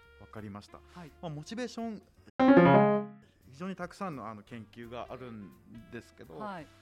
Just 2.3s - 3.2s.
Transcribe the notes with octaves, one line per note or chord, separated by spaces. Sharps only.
C4
C#4
F3
C#3
G#3